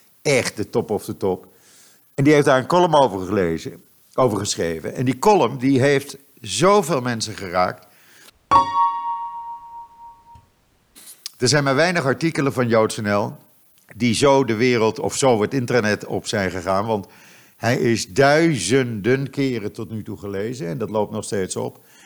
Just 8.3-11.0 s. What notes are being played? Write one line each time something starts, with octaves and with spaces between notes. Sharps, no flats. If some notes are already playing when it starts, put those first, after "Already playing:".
A#5 C#6